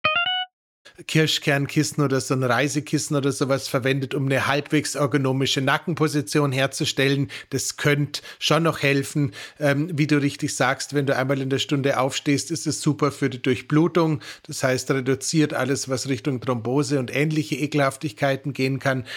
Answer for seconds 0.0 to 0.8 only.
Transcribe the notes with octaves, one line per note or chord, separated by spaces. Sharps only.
D#5
F5
F#5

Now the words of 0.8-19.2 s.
Kirschkernkissen oder so ein Reisekissen oder sowas verwendet, um eine halbwegs ergonomische Nackenposition herzustellen. Das könnte schon noch helfen. Ähm, wie du richtig sagst, wenn du einmal in der Stunde aufstehst, ist es super für die Durchblutung. Das heißt, reduziert alles, was Richtung Thrombose und ähnliche Ekelhaftigkeiten gehen kann.